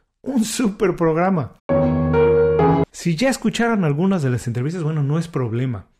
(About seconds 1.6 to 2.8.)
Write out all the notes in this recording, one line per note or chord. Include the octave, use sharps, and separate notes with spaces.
E2 D#3 C#5
A#4
C#3 E3 G#4